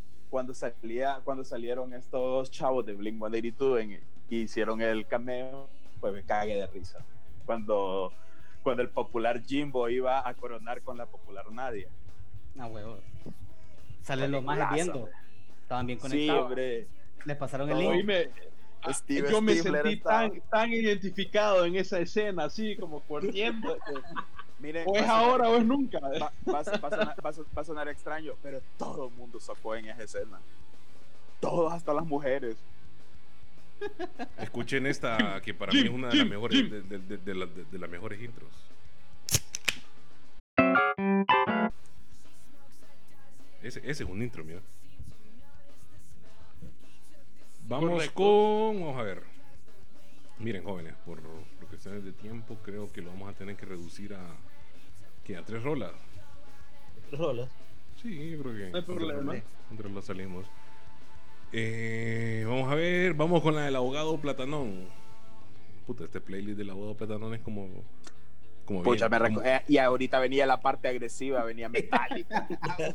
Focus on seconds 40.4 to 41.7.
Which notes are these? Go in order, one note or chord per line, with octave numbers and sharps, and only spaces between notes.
F#3 C4 E5
G#4 C#5 F#5 D6 F6
G3
G4 C5 A5 B5
F#3 G#3 A3 B4 F5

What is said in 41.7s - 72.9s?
Ese, ese es un intro, mira. Vamos Correcto. con. Vamos a ver. Miren, jóvenes, por por cuestiones de tiempo, creo que lo vamos a tener que reducir a. ¿qué? A tres rolas. Tres rolas. Sí, yo creo que. No hay problema. Entre los salimos. Eh, vamos a ver, vamos con la del abogado Platanón. Puta, este playlist del abogado Platanón es como. como Pucha, bien- me como- eh, y ahorita venía la parte agresiva, venía metálica.